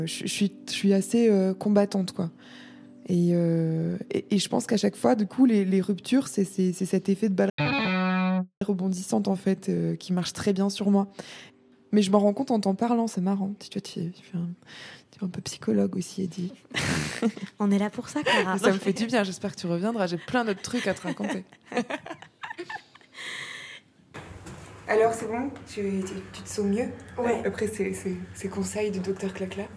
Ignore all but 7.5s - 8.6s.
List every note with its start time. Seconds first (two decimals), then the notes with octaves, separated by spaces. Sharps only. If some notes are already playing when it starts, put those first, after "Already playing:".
7.60 D3
7.66 B3
7.72 C#4
7.78 A3
7.85 F#3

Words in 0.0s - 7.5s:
je suis, assez combattante, quoi. Et, et, je pense qu'à chaque fois, du coup, les, ruptures, c'est cet effet de balle